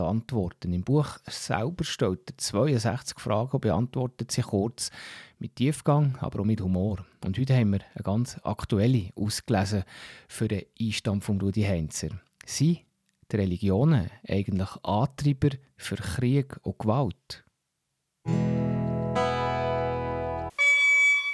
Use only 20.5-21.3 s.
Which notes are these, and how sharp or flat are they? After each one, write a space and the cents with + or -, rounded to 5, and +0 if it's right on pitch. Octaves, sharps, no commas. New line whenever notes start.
D6 -45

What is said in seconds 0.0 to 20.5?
Antworten. Im Buch selber stellt er 62 Fragen und beantwortet sie kurz mit Tiefgang, aber auch mit Humor. Und heute haben wir eine ganz aktuelle ausgelesen für den Einstand von Rudi Heinzer. Sind die Religionen eigentlich Antreiber für Krieg und Gewalt?